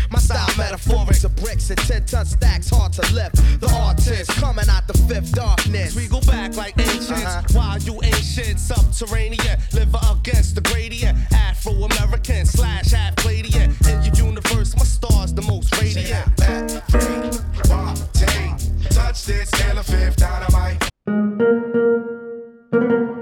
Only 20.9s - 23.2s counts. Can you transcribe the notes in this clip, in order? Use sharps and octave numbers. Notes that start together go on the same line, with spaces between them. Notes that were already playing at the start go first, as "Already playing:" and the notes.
G#3
A#3
A#3
A#3
B3
A#3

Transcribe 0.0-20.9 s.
My style metaphoric to bricks and 10 ton stacks, hard to lift. The artist coming out the fifth darkness. We go back like ancients Uh-huh. while you ancient subterranean live against the gradient American slash half Palladian in your universe my star's the most radiant. Touch this elephant dynamite.